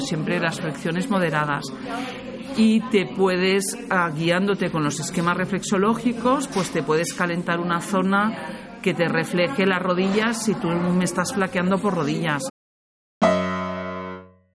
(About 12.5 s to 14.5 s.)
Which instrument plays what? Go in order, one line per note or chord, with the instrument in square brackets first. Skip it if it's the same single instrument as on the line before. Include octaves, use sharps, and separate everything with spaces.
[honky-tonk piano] F#2 D#5 E5